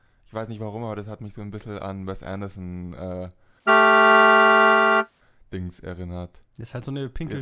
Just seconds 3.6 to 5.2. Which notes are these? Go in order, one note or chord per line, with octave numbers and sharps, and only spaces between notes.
A3 G4 F6